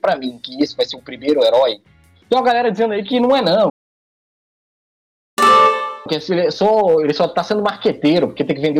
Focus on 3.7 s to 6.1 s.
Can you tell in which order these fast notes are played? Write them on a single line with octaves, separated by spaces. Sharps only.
D5 A4 C5